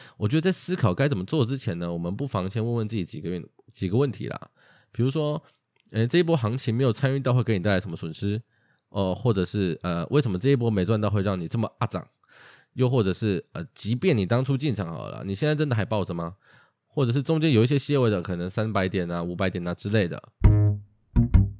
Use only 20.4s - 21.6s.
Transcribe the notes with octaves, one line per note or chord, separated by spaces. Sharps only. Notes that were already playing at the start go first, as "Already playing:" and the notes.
G#2
A#2
G2